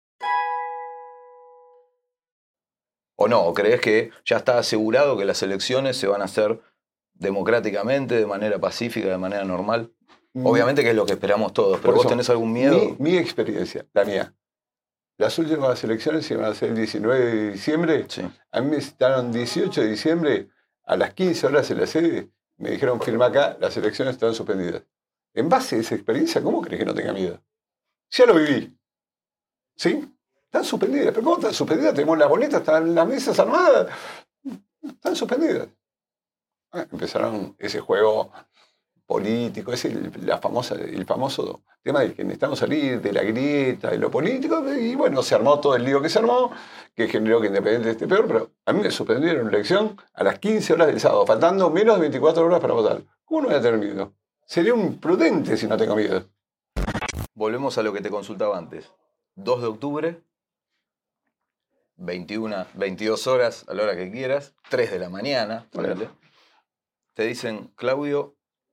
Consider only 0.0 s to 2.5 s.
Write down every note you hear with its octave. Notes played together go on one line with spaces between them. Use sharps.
B4 G#5 B5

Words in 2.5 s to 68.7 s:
¿O no? ¿O crees que ya está asegurado que las elecciones se van a hacer democráticamente, de manera pacífica, de manera normal? Mm. Obviamente que es lo que esperamos todos, pero vos tenés algún miedo. Mi, experiencia, la mía. Las últimas elecciones se iban a hacer el 19 de diciembre. A mí me citaron 18 de diciembre a las 15 horas en la sede. Me dijeron, firma acá, las elecciones están suspendidas. En base a esa experiencia, ¿cómo crees que no tenga miedo? Ya lo viví. ¿Sí? Están suspendidas. ¿Pero cómo están suspendidas? Tenemos las boletas, están las mesas armadas. Están suspendidas. Ah, empezaron ese juego político, es el, la famosa, el famoso tema de que necesitamos salir de la grieta, de lo político, y bueno, se armó todo el lío que se armó, que generó que Independiente esté peor, pero a mí me suspendieron la elección a las 15 horas del sábado, faltando menos de 24 horas para votar. ¿Cómo no voy a tener miedo? Sería un prudente si no tengo miedo. Volvemos a lo que te consultaba antes. 2 de octubre, 21, 22 horas a la hora que quieras, 3 de la mañana, te dicen, Claudio,